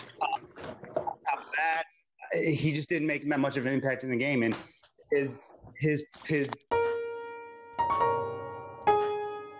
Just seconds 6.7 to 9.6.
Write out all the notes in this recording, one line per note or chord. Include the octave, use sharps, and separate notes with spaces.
A#4 A#5
A#5
C#6
A#4 A#5
G#4 G#5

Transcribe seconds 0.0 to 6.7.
Um, on top he just didn't make that much of an impact in the game, and his his his